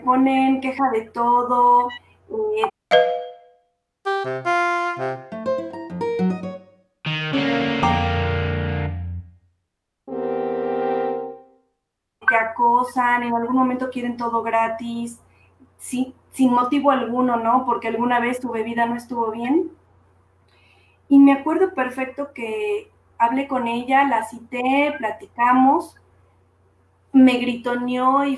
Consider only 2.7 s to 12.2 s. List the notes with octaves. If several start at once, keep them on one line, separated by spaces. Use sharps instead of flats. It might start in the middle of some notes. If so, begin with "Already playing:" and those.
B4 D#5 F5
G4
C3
F4
C3
A3
C5
E4
A#5
F2
A#4
F#3
D#5
C#5
D#3
D3 A#3 C#4
F2 G5 A#5 D6
E2 B3 C4 G4 A#4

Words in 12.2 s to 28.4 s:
te acosan, en algún momento quieren todo gratis, sin motivo alguno, ¿no? Porque alguna vez tu bebida no estuvo bien. Y me acuerdo perfecto que hablé con ella, la cité, platicamos, me gritoneó y